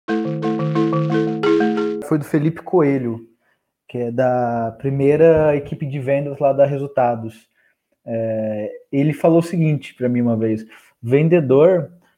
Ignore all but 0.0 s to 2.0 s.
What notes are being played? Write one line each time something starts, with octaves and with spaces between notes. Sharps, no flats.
A3 E4 A4
D#3
A3 E4 A4
D#3
A3 E4 A4
D#3
A3 E4 A4
A3
E4 G#4
A3
E4 G#4